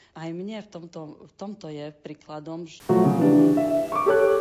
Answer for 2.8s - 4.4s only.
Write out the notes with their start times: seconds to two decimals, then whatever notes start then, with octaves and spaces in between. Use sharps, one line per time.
2.89 F3 F#3 A3 F#4
3.05 C#3
3.19 E3 D4 G4
3.57 E5
3.92 C#6 D6
4.06 G4 A4 C#5 F#6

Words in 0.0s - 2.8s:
Aj mne v tomto, v tomto je príkladom